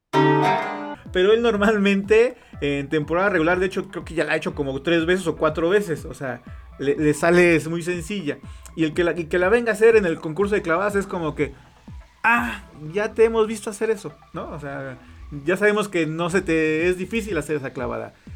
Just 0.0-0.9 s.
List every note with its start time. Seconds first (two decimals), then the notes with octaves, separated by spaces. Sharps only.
0.13 D3 C#4 D#4 G4 A4
0.42 G3 A#3 D#4 C#5 E5 F#5
0.58 G#3 D4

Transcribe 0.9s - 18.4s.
Pero él normalmente, en temporada regular, de hecho, creo que ya la ha hecho como tres veces o cuatro veces. O sea, le, sale es muy sencilla. Y el que la, y que la venga a hacer en el concurso de clavadas es como que. Ah, ya te hemos visto hacer eso, ¿no? O sea, ya sabemos que no se te es difícil hacer esa clavada